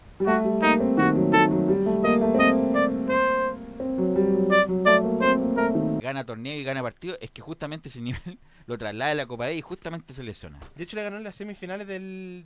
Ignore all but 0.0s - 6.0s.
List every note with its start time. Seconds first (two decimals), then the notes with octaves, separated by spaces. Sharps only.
0.20 G3
0.27 A3 F#4
0.45 G3
0.62 A#3 D#4
0.80 C4
0.98 D#3 F#4
1.15 F#3
1.33 D#3 A4
1.51 F#3
1.68 G3
1.86 A3
2.04 A#3 D#5
2.21 A3
2.35 C4
2.39 A#3 D#5
2.75 D5
3.10 C5
3.80 C4
3.98 F#3
4.16 G3
4.33 F#3
4.51 D5
4.68 F#3
4.86 A3 D5
5.04 A#3
5.21 C4 C5
5.39 A#3
5.57 A3 A#4
5.75 D#3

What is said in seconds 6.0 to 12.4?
gana torneo y gana partido, es que justamente ese nivel lo traslada a la Copa D y justamente se lesiona. De hecho, le ganó en las semifinales del,